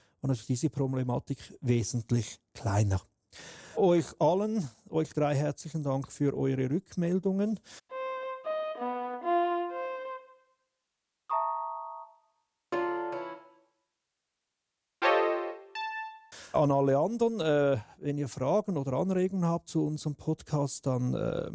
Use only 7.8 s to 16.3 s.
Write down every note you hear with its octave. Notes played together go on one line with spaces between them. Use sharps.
C5
D#5
B3
F4
C5
E5 A5 A#5 C#6 D#6
D3 F#3 D4 F4
E3 C#4 E4
F4 G4 A4 C5 C#5 D#5
A5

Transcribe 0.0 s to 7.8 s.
war natürlich diese Problematik wesentlich kleiner. Euch allen, euch drei herzlichen Dank für eure Rückmeldungen.